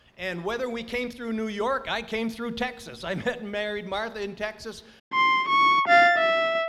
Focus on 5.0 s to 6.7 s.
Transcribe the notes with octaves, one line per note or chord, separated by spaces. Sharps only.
C6
C#6
F5 A6
E5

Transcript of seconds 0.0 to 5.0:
And whether we came through New York, I came through Texas. I met and married Martha in Texas,